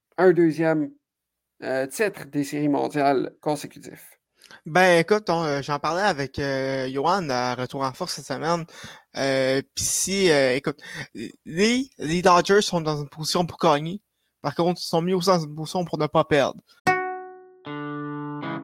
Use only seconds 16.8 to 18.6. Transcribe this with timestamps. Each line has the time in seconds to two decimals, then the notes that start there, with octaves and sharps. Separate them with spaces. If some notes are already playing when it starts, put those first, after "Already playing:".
16.87 F#4
17.66 D3
18.42 C#3 E3 G#3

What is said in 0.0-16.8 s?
un deuxième euh, titre des séries mondiales consécutifs? Ben écoute, euh, j'en parlais avec euh, Johan à Retour en force cette semaine. Euh, Puis si, écoute, les, les Dodgers sont dans une position pour gagner. Par contre, ils sont mis aussi dans une position pour ne pas perdre.